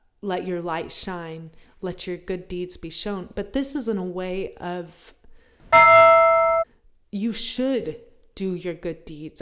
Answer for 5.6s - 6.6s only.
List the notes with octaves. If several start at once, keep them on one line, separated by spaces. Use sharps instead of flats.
E5 A#5 E6 C7